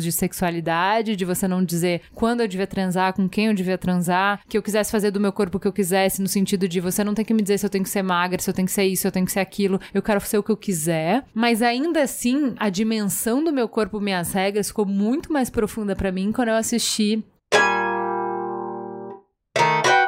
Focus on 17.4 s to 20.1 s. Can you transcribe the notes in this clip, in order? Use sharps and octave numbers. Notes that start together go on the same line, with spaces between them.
A#2 G3 G#5
D#3 A3
F#4 B4 C#5 G5